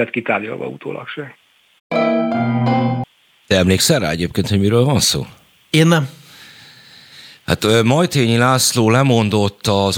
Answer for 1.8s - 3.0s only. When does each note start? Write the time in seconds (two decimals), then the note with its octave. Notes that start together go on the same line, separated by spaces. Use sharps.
1.91 E3 A#3 E4 A#4 D#5 E5 G5
2.32 B2 B3 F5
2.66 C4 B4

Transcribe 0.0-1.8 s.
lett kitárgyalva utólag se.